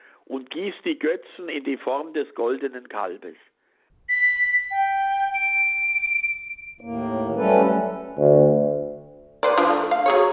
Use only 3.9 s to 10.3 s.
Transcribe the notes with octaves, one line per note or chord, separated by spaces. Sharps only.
B6
G5
D7
D#2 A2 A#3
F#3 G3 A3 C#4 A4 B4
D2
B4 C5 D5
F3 D4 F4
A3
F5
F#3 G#4 C#5